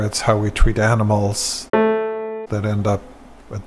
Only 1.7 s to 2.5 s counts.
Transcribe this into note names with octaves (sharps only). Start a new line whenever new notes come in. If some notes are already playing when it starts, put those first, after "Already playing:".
A3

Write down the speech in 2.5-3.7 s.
that end up at